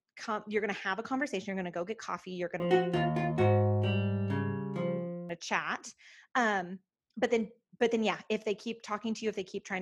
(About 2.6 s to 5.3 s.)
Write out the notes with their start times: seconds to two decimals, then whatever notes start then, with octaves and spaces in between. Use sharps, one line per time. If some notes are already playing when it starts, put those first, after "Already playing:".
Already playing: F3
2.71 F#4
2.93 D#2 F4
3.16 F4
3.38 G#2 F#4
3.83 G3
4.30 C#3
4.76 F3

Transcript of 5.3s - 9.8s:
to chat um but then but then yeah if they keep talking to you if they keep trying